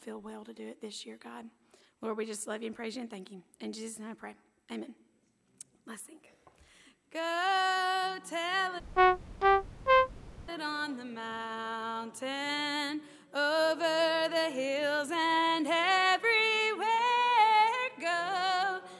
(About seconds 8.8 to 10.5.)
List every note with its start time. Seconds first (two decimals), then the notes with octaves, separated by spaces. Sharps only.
8.97 F#4
9.43 G4
9.88 C5